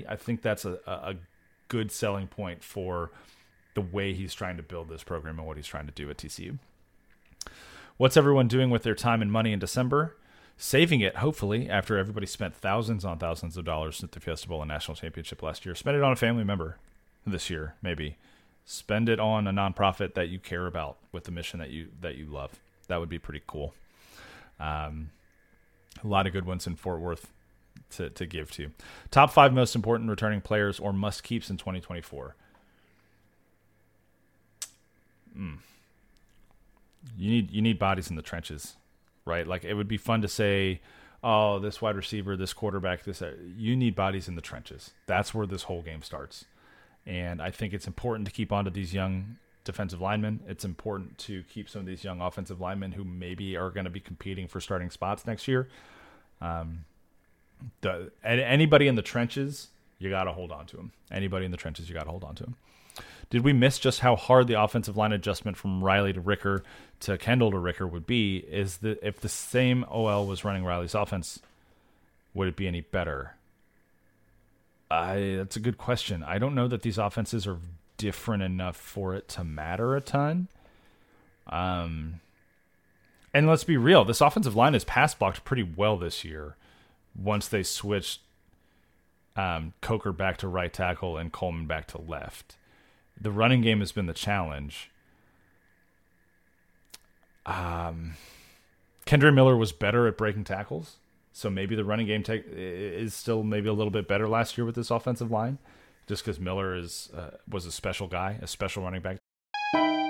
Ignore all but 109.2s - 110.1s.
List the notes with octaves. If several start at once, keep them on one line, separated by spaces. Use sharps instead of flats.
G#5
D#4 E5 G5 B5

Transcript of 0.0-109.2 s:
I think that's a, a good selling point for the way he's trying to build this program and what he's trying to do at TCU. What's everyone doing with their time and money in December? Saving it, hopefully, after everybody spent thousands on thousands of dollars at the Fiesta Bowl and National Championship last year. Spend it on a family member this year, maybe. Spend it on a nonprofit that you care about with the mission that you that you love. That would be pretty cool. Um, a lot of good ones in Fort Worth to, to give to. You. Top five most important returning players or must keeps in 2024. Mm. You need you need bodies in the trenches, right? Like it would be fun to say, "Oh, this wide receiver, this quarterback, this." Uh, you need bodies in the trenches. That's where this whole game starts, and I think it's important to keep on to these young defensive linemen. It's important to keep some of these young offensive linemen who maybe are going to be competing for starting spots next year. Um, the anybody in the trenches, you got to hold on to them. Anybody in the trenches, you got to hold on to them. Did we miss just how hard the offensive line adjustment from Riley to Ricker to Kendall to Ricker would be? Is that if the same OL was running Riley's offense, would it be any better? I that's a good question. I don't know that these offenses are different enough for it to matter a ton. Um, and let's be real, this offensive line has pass blocked pretty well this year. Once they switched um, Coker back to right tackle and Coleman back to left the running game has been the challenge. Um, Kendre Miller was better at breaking tackles, so maybe the running game te- is still maybe a little bit better last year with this offensive line, just because Miller is uh, was a special guy, a special running back.